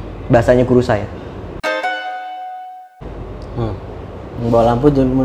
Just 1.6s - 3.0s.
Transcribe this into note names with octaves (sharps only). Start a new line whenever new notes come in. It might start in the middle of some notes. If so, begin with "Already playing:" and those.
D#4 A4 C5
F#5